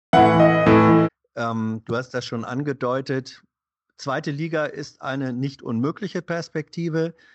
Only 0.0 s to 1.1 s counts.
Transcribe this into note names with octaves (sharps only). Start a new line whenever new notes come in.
A2 E3 F#5
D#5
A2 E3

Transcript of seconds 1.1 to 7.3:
ähm, du hast das schon angedeutet, zweite Liga ist eine nicht unmögliche Perspektive.